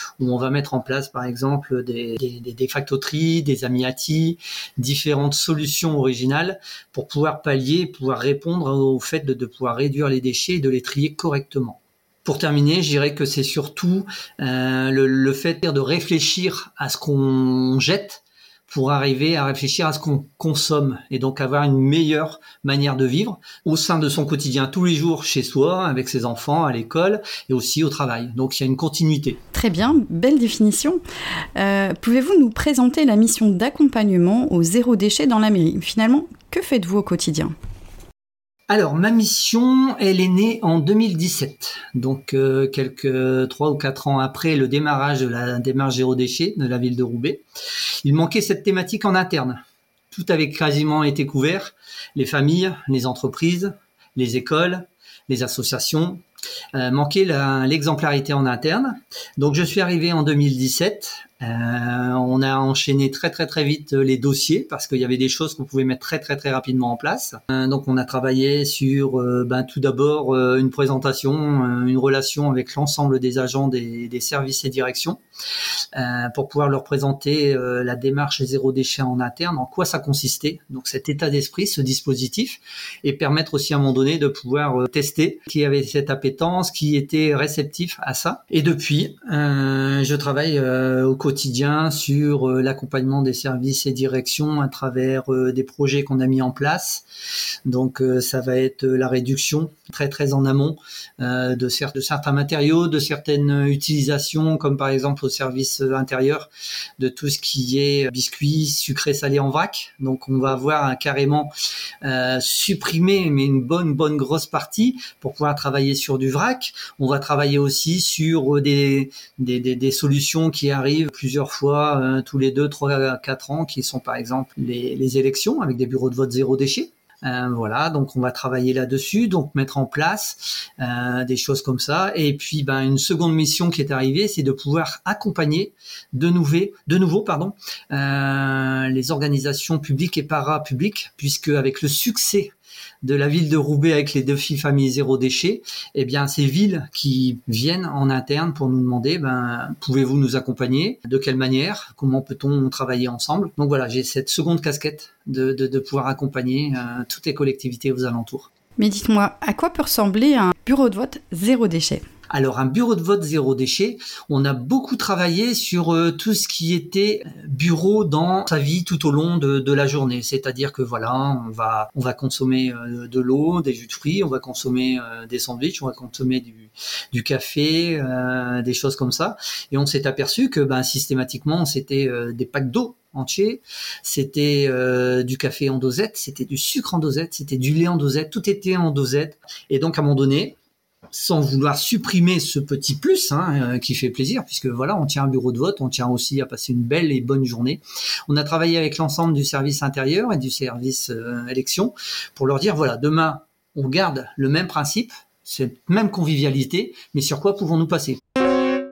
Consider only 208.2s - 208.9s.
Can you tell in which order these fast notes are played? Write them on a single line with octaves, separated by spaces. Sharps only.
C4 F#4 C#5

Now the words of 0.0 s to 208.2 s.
où on va mettre en place par exemple des, des, des factoteries, des amiati, différentes solutions originales pour pouvoir pallier, pouvoir répondre au fait de pouvoir réduire les déchets et de les trier correctement. Pour terminer, je dirais que c'est surtout euh, le, fait de réfléchir à ce qu'on jette pour arriver à réfléchir à ce qu'on consomme et donc avoir une meilleure manière de vivre au sein de son quotidien tous les jours chez soi, avec ses enfants, à l'école et aussi au travail. Donc il y a une continuité. Très bien, belle définition. Euh, pouvez-vous nous présenter la mission d'accompagnement au zéro déchet dans la mairie? Finalement, que faites-vous au quotidien? Alors, ma mission, elle est née en 2017, donc euh, quelques trois ou quatre ans après le démarrage de la démarche zéro déchet de la ville de Roubaix. Il manquait cette thématique en interne. Tout avait quasiment été couvert, les familles, les entreprises, les écoles, les associations, euh, manquait l'exemplarité en interne. Donc je suis arrivé en 2017 euh, on a enchaîné très très très vite les dossiers parce qu'il y avait des choses qu'on pouvait mettre très très très rapidement en place. Euh, donc on a travaillé sur euh, ben, tout d'abord une présentation, une relation avec l'ensemble des agents des, des, services et directions pour pouvoir leur présenter la démarche zéro déchet en interne, en quoi ça consistait, donc cet état d'esprit, ce dispositif, et permettre aussi à un moment donné de pouvoir tester qui avait cette appétence, qui était réceptif à ça. Et depuis, je travaille au quotidien sur euh, l'accompagnement des services et directions à travers euh, des projets qu'on a mis en place. Donc euh, ça va être la réduction très très en amont de, de certains matériaux, de certaines utilisations, comme par exemple au service intérieur, de tout ce qui est biscuits, sucré, salé en vrac. Donc on va avoir carrément euh, supprimer mais une bonne bonne grosse partie pour pouvoir travailler sur du vrac. On va travailler aussi sur des des, des, des solutions qui arrivent plusieurs fois tous les deux, trois, quatre ans, qui sont par exemple les, les élections avec des bureaux de vote zéro déchet. Euh, voilà, donc on va travailler là-dessus, donc mettre en place euh, des choses comme ça. Et puis, ben, une seconde mission qui est arrivée, c'est de pouvoir accompagner de nouveau, de nouveau, pardon, euh, les organisations publiques et parapubliques, puisque avec le succès de la ville de Roubaix avec les défis famille zéro déchet, eh bien ces villes qui viennent en interne pour nous demander, ben pouvez-vous nous accompagner? De quelle manière? Comment peut-on travailler ensemble? Donc voilà, j'ai cette seconde casquette de, de, pouvoir accompagner euh, toutes les collectivités aux alentours. Mais dites-moi, à quoi peut ressembler un bureau de vote zéro déchet? Alors un bureau de vote zéro déchet, on a beaucoup travaillé sur euh, tout ce qui était bureau dans sa vie tout au long de, la journée. C'est-à-dire que voilà, on va on va consommer euh, de l'eau, des jus de fruits, on va consommer euh, des sandwichs, on va consommer du, du café, des choses comme ça. Et on s'est aperçu que ben systématiquement c'était des packs d'eau entiers, c'était du café en dosette, c'était du sucre en dosette, c'était du lait en dosette, tout était en dosette. Et donc à un moment donné, sans vouloir supprimer ce petit plus hein, euh, qui fait plaisir, puisque voilà, on tient un bureau de vote, on tient aussi à passer une belle et bonne journée. On a travaillé avec l'ensemble du service intérieur et du service euh, élection pour leur dire voilà, demain on garde le même principe, cette même convivialité, mais sur quoi pouvons-nous passer?